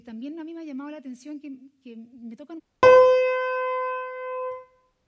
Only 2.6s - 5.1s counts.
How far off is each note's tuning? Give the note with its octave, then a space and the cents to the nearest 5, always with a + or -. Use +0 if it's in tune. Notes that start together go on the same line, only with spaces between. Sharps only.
C5 -45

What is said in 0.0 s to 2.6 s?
también a mí me ha llamado la atención que, que, me tocan